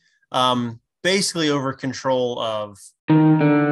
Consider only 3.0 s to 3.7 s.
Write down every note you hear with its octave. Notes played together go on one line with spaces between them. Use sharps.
D#3
D3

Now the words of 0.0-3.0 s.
um, basically over control of